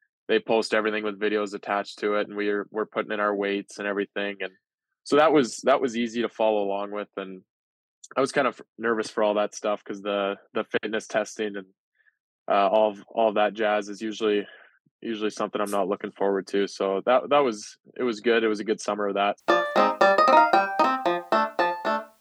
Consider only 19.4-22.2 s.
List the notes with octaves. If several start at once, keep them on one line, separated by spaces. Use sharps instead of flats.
F3 D5
G#3 C4 D#4
G3 D5
D#5
C4
D#4 F5
G3 G5
D#4
C4
F3
A3 D4
F3 A5
A3 D4